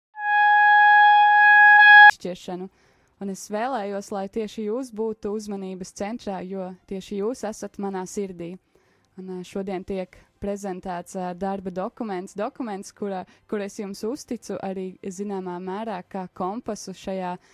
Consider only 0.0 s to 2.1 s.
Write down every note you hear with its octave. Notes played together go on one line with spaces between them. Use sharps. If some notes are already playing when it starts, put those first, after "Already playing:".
G#5
G#5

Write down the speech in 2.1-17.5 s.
izšķiešanu. Un es vēlējos, lai tieši jūs būtu uzmanības centrā, jo tieši jūs esat manā sirdī. Un šodien tiek prezentēts darba dokuments, dokuments, kura, kur es jums uzticu arī zināmā mērā kā kompasu šajā